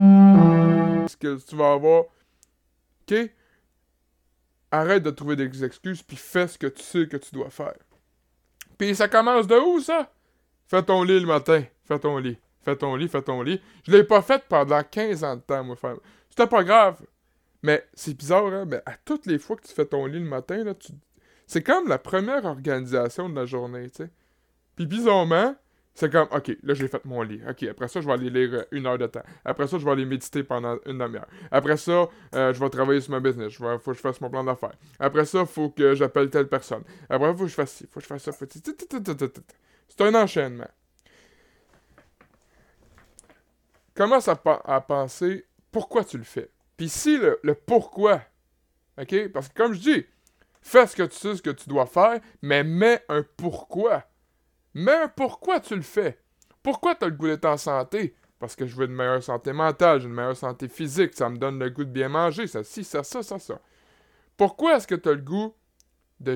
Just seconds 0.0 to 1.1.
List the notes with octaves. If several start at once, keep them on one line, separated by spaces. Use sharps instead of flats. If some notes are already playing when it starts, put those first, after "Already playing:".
Already playing: G3
E3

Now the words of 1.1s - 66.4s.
skills. Tu vas avoir. OK? Arrête de trouver des excuses, puis fais ce que tu sais que tu dois faire. Puis ça commence de où, ça? Fais ton lit le matin. Fais ton lit. Fais ton lit, fais ton lit. Je l'ai pas fait pendant 15 ans de temps, moi, faire. C'était pas grave. Mais c'est bizarre, hein? Mais à toutes les fois que tu fais ton lit le matin, là, tu... c'est comme la première organisation de la journée, tu sais. Puis bizarrement, c'est comme, OK, là, j'ai fait mon lit. OK, après ça, je vais aller lire euh, une heure de temps. Après ça, je vais aller méditer pendant une demi-heure. Après ça, euh, je vais travailler sur ma business. Il faut que je fasse mon plan d'affaires. Après ça, il faut que j'appelle telle personne. Après, il faut que je fasse ci, faut que je fasse ça. C'est un enchaînement. Commence à, à, penser pourquoi tu le fais? Puis si le, pourquoi, OK? Parce que comme je dis, fais ce que tu sais ce que tu dois faire, mais mets un pourquoi. Mets un pourquoi tu le fais. Pourquoi tu as le goût d'être en santé? Parce que je veux une meilleure santé mentale, j'ai une meilleure santé physique, ça me donne le goût de bien manger, ça, si, ça, ça, ça, ça. Pourquoi est-ce que tu as le goût de